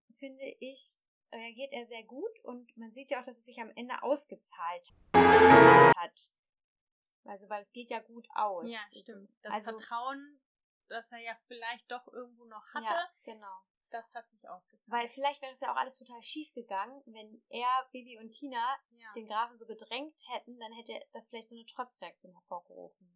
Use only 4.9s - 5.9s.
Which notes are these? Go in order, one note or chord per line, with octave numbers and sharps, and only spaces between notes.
F2 G#4
A4
C#3 E3 A#4
B4